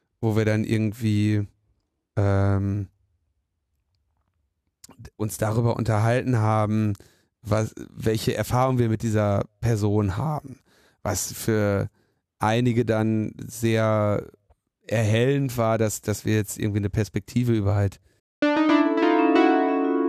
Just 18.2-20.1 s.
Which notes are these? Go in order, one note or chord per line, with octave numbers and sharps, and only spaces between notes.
D4
D#4
C#4 D4 E4
A4
E4
D#4 F4 A4
C#4
C#4 E4 F#4
C#4
C#4
F4